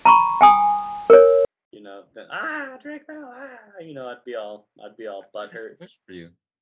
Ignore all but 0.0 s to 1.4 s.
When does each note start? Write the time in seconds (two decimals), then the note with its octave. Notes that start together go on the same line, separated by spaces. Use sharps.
0.05 A#5 B5 C#6
0.41 G5 G#5 D#6
1.10 A#4 C#5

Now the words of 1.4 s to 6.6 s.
you know, then ah Drake Bell ah, you know, I'd be all I'd be all butthurt. For you.